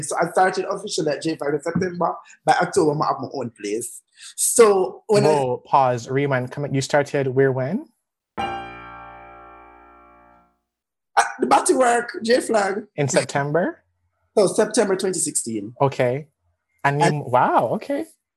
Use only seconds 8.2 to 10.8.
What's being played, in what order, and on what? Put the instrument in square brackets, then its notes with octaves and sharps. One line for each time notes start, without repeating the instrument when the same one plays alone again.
[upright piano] A#1 G5 F7